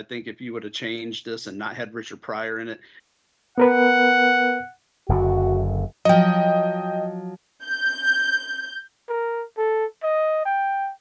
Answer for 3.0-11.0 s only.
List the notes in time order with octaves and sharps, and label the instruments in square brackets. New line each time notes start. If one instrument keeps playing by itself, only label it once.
[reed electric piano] B3 A#4 B4 [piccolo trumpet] F#5
[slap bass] F#1 F#2 D3 [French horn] F#4
[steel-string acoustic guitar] F3 F#3 [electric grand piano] D#5 G5
[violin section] G6
[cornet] A#4
A4
D#5
G5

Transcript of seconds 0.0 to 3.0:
think if you would have changed this and not had Richard Pryor in it,